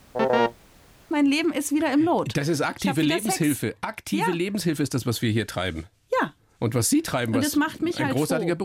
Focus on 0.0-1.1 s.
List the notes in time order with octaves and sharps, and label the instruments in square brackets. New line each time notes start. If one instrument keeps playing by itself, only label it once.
[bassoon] B2
[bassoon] C3 [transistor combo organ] A3
[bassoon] B2
[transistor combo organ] A#3
[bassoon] A#2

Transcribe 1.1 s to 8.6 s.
Mein Leben ist wieder im Lot. Das ist aktive Lebenshilfe. Sex. Aktive Ja. Lebenshilfe ist das, was wir hier treiben. Und was Sie treiben, Und was das macht mich ein halt großartiger froh.